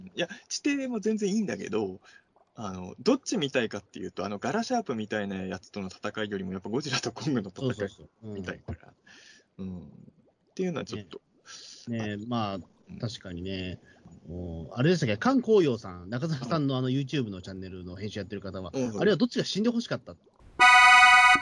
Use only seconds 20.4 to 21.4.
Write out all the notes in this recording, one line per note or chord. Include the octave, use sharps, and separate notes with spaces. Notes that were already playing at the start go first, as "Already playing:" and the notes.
F#5 B5 D#6 F#6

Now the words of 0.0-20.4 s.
いや、地底も全然いいんだけど、あの、どっち見たいかっていうと、あの、ガラシャープみたいなやつとの戦いよりも、やっぱゴジラとコングの戦いそうそう。うん見たいから。うん。っていうのはちょっと、ねえ、まあ、うん確かにね。もうあれでしたっけ、菅光陽さん、中澤さんのあの YouTube のチャンネルの編集やってる方は、うんあれはどっちが死んでほしかった